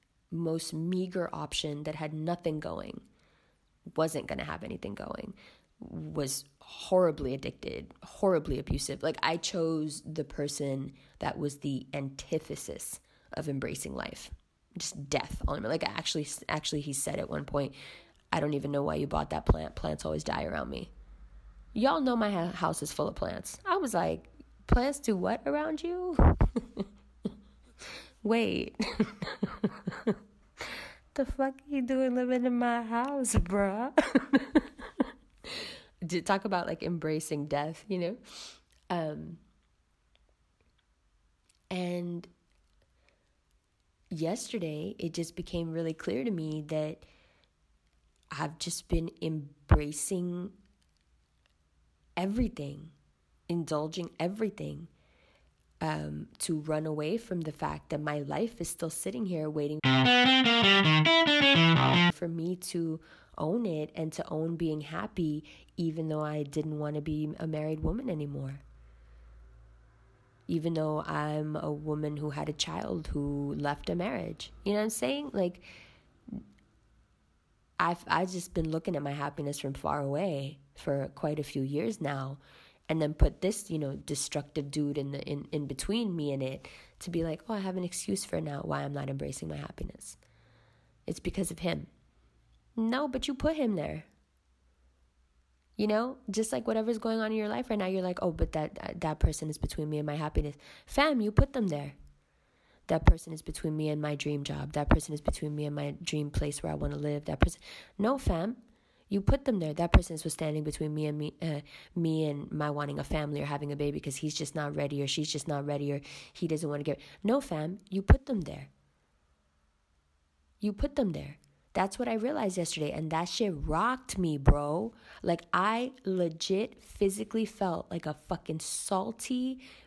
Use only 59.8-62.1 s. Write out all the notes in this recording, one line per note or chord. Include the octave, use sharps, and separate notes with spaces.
C3
B3
C4
A#3
G3
D#3
E4
D4
C#4
E3
C2
F3